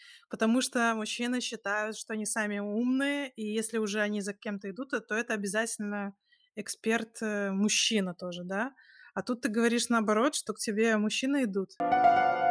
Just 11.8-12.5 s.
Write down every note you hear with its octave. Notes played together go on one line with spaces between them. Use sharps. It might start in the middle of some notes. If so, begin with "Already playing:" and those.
Already playing: F3 B3 D4 F5
F#5
F5
F#5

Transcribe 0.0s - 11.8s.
Потому что мужчины считают, что они сами умные, и если уже они за кем-то идут, то это обязательно эксперт э, мужчина тоже, да? А тут ты говоришь наоборот, что к тебе мужчины идут.